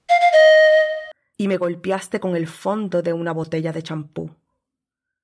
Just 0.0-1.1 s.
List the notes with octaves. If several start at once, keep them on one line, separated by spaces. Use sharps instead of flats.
F5
F5
D#5